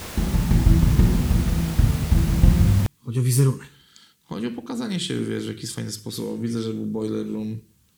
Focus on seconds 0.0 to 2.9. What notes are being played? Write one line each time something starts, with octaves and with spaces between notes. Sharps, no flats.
E3
F3
E3
E3
D3
F3
F3
E3
E3
D3
E3
E3
F3
G2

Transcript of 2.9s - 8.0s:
Chodzi o wizerunek. Chodzi o pokazanie się, wiesz, w jakiś fajny sposób. O, widzę, że był boiler room.